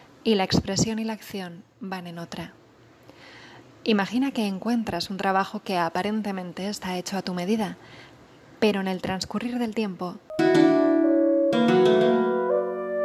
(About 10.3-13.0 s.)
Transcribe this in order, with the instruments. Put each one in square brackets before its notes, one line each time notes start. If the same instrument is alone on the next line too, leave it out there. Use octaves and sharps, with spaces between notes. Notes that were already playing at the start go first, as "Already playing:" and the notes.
Already playing: [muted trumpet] D#5
[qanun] E4 F#4
[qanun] D4 E4 [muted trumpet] D5
[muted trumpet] C#5
[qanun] A#3 [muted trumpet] B4
[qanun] F#3
A3
[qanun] A#3 [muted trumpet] B4
[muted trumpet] D5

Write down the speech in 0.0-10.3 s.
y la expresión y la acción van en otra. Imagina que encuentras un trabajo que aparentemente está hecho a tu medida, pero en el transcurrir del tiempo